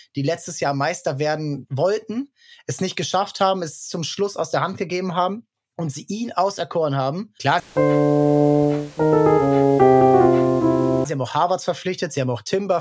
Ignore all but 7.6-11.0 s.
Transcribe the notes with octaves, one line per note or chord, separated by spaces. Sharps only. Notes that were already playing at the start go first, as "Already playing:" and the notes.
D3 C5
D#3 A#4
A4
G#4
C#3
C3 G4
G4
F#4
C3 F4
C3 E4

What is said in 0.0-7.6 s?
die letztes Jahr Meister werden wollten, es nicht geschafft haben, es zum Schluss aus der Hand gegeben haben und sie ihn auserkoren haben. Klar,